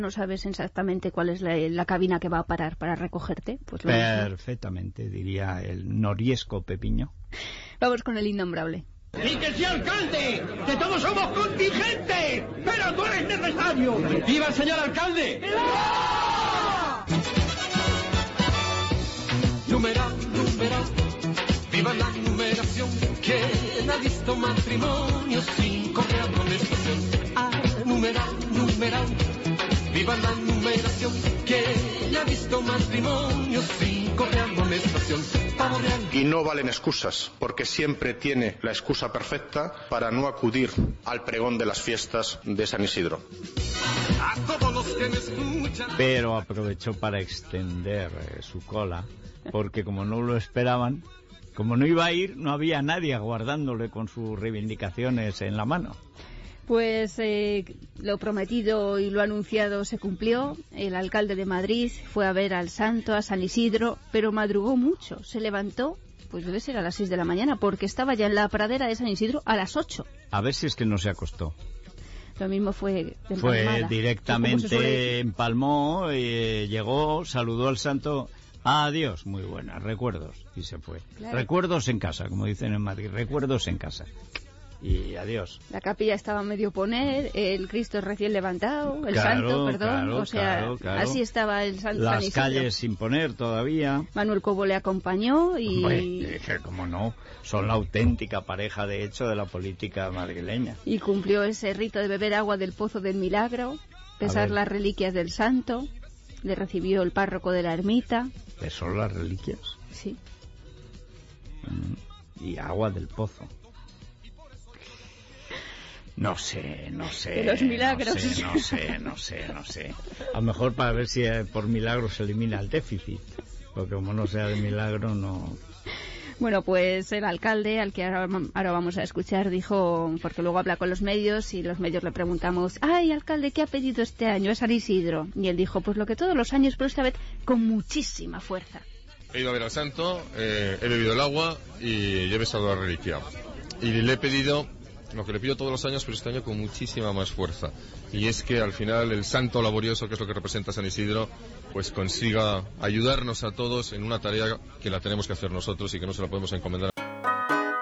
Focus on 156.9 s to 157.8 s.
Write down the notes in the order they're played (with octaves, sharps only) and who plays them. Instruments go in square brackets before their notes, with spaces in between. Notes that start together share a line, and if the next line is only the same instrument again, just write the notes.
[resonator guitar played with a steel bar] G#2 C#4
[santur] B3 D#5
[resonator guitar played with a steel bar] D4 G#4 D#5 [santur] B4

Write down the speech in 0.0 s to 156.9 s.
no sabes exactamente cuál es la, la cabina que va a parar para recogerte. Pues. Perfectamente, diría el noriesco Pepiño. Vamos con el innombrable. ¡Y que sea alcalde! ¡Que todos somos contingentes! ¡Pero tú eres necesario! ¡Viva el señor alcalde! Numeral, numeral, viva la numeración. ¿Quién ha visto matrimonio sin correr amonestación? Ah, numeral, numeral, viva la numeración. ¿Quién ha visto matrimonio sin correr amonestación? Pavo real. Y no valen excusas, porque siempre tiene la excusa perfecta para no acudir al pregón de las fiestas de San Isidro. Pero aprovechó para extender eh, su cola, porque como no lo esperaban, como no iba a ir, no había nadie aguardándole con sus reivindicaciones en la mano. Pues eh, lo prometido y lo anunciado se cumplió. El alcalde de Madrid fue a ver al santo, a San Isidro, pero madrugó mucho. Se levantó, pues debe ser a las 6 de la mañana, porque estaba ya en la pradera de San Isidro a las 8. A ver si es que no se acostó. Lo mismo fue de Fue directamente, empalmó, eh, llegó, saludó al santo. Adiós, muy buenas, recuerdos. Y se fue. Claro. Recuerdos en casa, como dicen en Madrid, recuerdos en casa. Y adiós. La capilla estaba a medio poner, el Cristo recién levantado, el Claro, santo, perdón. claro, o sea, claro, así estaba el san- San Las calles sin poner todavía. Manuel Cobo le acompañó y... Hombre, es que como no, son la auténtica pareja de hecho de la política madrileña. y cumplió ese rito de beber agua del pozo del milagro, pesar las reliquias del santo, le recibió el párroco de la ermita, son las reliquias sí. y agua del pozo. No sé, no sé. De los milagros. No sé, no sé, no sé, no sé. A lo mejor para ver si eh, por milagro se elimina el déficit. Porque como no sea de milagro, no. Bueno, pues el alcalde, al que ahora, ahora vamos a escuchar, dijo, porque luego habla con los medios y los medios le preguntamos, ay, alcalde, ¿qué ha pedido este año? Es San Isidro. Y él dijo, pues lo que todos los años, pero esta vez con muchísima fuerza. He ido a ver al santo, eh, he bebido el agua y he besado la reliquia. Y le he pedido lo que le pido todos los años, pero este año con muchísima más fuerza. Y es que al final el santo laborioso, que es lo que representa San Isidro, pues consiga ayudarnos a todos en una tarea que la tenemos que hacer nosotros y que no se la podemos encomendar